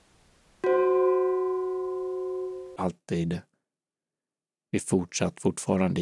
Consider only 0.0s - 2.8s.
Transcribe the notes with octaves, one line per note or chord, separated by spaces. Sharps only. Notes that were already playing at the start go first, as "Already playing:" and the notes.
F#4 C5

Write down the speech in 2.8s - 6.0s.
alltid, vi fortsatt fortfarande